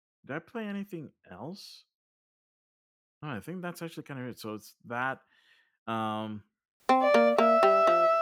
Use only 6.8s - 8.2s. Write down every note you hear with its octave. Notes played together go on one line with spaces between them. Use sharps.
C4
D5
A#3
A#3 E5
G3
F3